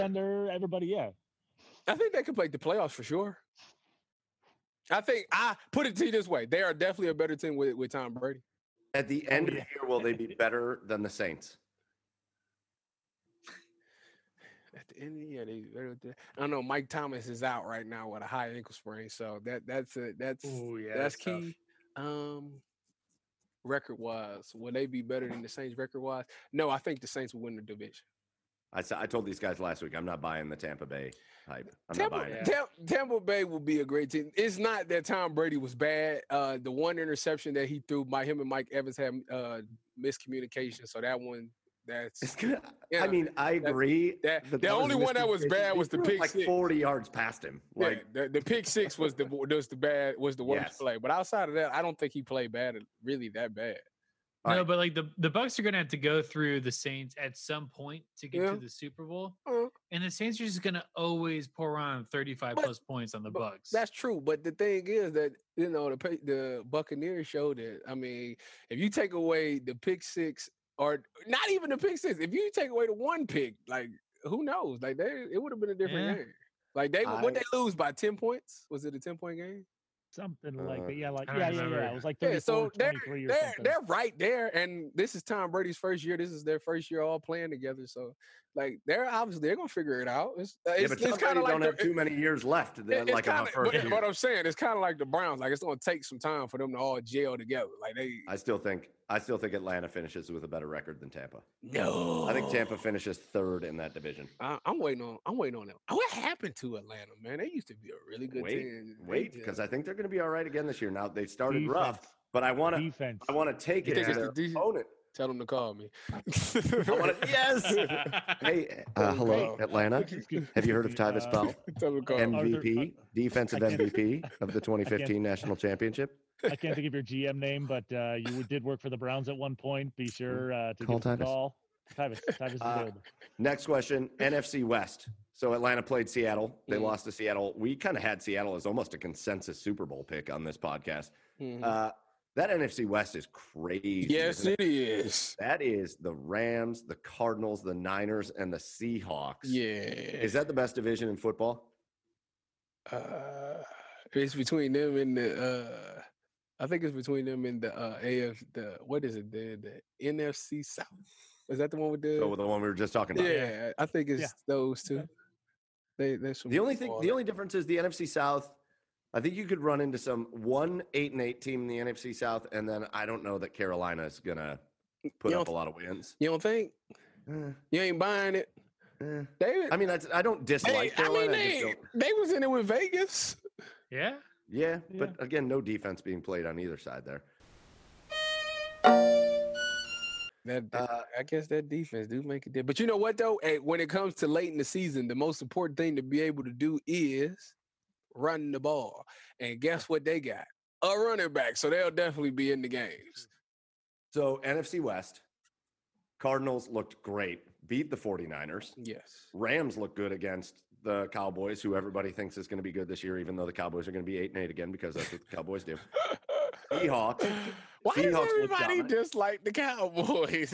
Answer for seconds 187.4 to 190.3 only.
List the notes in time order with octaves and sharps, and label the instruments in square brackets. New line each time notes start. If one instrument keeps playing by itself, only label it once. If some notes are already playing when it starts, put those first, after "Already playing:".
[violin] D#5
[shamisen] F3 A#3 F#5 [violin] D5
[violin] F#6
F6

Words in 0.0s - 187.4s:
contender? Everybody, yeah. I think they could play the playoffs for sure. I think I put it to you this way: they are definitely a better team with, with Tom Brady. at the end of the year? Will they be better than the Saints? At the end of the year, they, they're- they're- I know Mike Thomas is out right now with a high ankle sprain, so that that's a, that's Ooh, yeah, that's tough. key. Um, record wise, will they be better than the Saints record wise? No, I think the Saints will win the division. I, sa- I told these guys last week I'm not buying the Tampa Bay hype. I'm Tampa, not buying it. Tam- Tampa Bay will be a great team. It's not that Tom Brady was bad. Uh, the one interception that he threw, by him and Mike Evans had uh, miscommunication. So that one, that's It's good. Yeah, I mean, I agree. that- that the only one that was bad was the threw it pick like six. 40 yards past him. Like like the, the pick six was the was the bad was the worst Yes. play. But outside of that, I don't think he played bad, really that bad. All no, right. but like the the Bucks are gonna have to go through the Saints at some point to get Yeah. to the Super Bowl, Uh, and the Saints are just gonna always pour on thirty five plus points on the Bucks. That's true, but the thing is that you know the the Buccaneers showed it. I mean, if you take away the pick six, or not even the pick six, if you take away the one pick, like who knows? Like they, it would have been a different Yeah. game. Like they, I- what they lose by ten points? Was it a ten point game? Something like Uh, that. Yeah, like yeah, yeah, yeah. It was like Yeah, so they're 23 or they're, something. they're right there, and this is Tom Brady's first year. This is their first year all playing together. So, like, they're obviously they're gonna figure it out. It's, uh, Yeah, it's, but Tom it's kind Brady of like don't the- have too many years left. it- like on kinda, first but, year. what I'm saying, it's kind of like the Browns. Like it's gonna take some time for them to all gel together. Like they I still think I still think Atlanta finishes with a better record than Tampa. no. I think Tampa finishes third in that division. I, I'm waiting on. I'm waiting on them. What happened to Atlanta, man? They used to be a really good Wait, team. Wait, because I think they're going to be all right again this year. Now they started Defense. rough, but I want to defense. I want to take You it think to their the opponent. tell them to call me. I wanna- yes. Hey, uh, hello, Atlanta. Have you heard of excuse me, Tyvis Bell, tell them to call me. Arthur- MVP, defensive MVP of the 2015 national championship? I can't think of your GM name, but uh, you did work for the Browns at one point. Be sure uh, to Call give us a Tyvis. call. Tyvis, Tyvis is Uh. Next question: NFC West. So Atlanta played Seattle. They Mhm. lost to Seattle. We kind of had Seattle as almost a consensus Super Bowl pick on this podcast. Mhm. Uh, that NFC West is crazy. yes, isn't it? it is. That is the Rams, the Cardinals, the Niners, and the Seahawks. Yeah. Is that the best division in football? Uh, it's between them and the. Uh, I think it's between them and the uh, AF. The what is it? The the NFC South. Is that the one with the? So the one we were just talking about. yeah, I think it's Yeah. those two. They there's some The only thing, football the only difference is the NFC South. I think you could run into some one eight and eight team in the NFC South, and then I don't know that Carolina is gonna put You up a lot of wins. You don't think Eh, you ain't buying it? They, I mean, I, I don't they dislike I Carolina. mean, I just they, don't- they was in it with Vegas. yeah. Yeah, Yeah. but again, no defense being played on either side there.